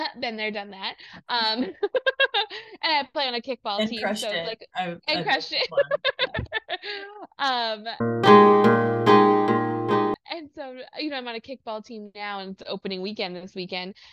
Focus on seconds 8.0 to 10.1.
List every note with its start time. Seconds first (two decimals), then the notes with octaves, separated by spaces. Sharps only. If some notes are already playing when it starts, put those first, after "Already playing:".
Already playing: A#2 D#4
8.23 G#3 D#4 G4
8.64 A#2
9.06 G#3 D#4 G4
9.48 A#2
9.89 G#3 D#4 G4